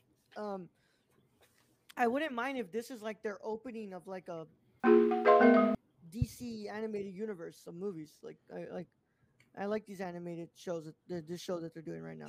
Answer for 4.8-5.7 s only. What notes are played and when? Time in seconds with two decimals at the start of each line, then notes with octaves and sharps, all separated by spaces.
4.84 A#3 E4 F4 G#4
5.11 F#5
5.25 G#4 B4 D#5 F5 C6
5.40 A3 B3 A#4 E5
5.54 G#3 E5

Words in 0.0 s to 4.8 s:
Um, I wouldn't mind if this is like their opening of like a